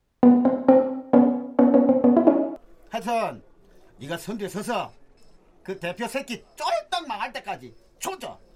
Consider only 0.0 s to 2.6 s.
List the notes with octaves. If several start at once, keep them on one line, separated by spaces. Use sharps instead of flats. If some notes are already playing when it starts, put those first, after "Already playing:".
B3
C4
C4
B3 C#4
B3 C#4
B3 C#4
C4
B3 C#4
E4
C#4 D#4